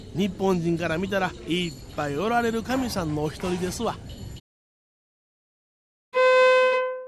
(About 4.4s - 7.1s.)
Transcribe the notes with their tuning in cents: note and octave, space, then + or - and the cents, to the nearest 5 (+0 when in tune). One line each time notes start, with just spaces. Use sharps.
C5 -40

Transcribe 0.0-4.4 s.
日本人から見たらいっぱいおられる神さんのお一人ですわ。